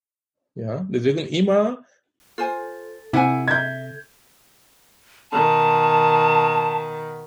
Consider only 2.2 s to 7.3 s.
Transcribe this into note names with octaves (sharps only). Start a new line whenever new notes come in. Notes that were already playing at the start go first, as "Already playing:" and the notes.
F4 A4 C5 G#5
C3 E4 G4 F#5 G#5
E5 G6 G#6
B2 D#3 A5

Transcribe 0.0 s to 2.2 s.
Ja, deswegen immer